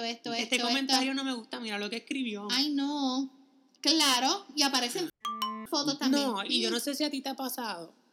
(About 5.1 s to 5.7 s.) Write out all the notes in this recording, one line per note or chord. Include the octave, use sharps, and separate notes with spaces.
A3 D6
C6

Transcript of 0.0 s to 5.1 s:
esto, Este esto, comentario no me gusta. Mira lo que escribió. Ay, no. Claro, y aparecen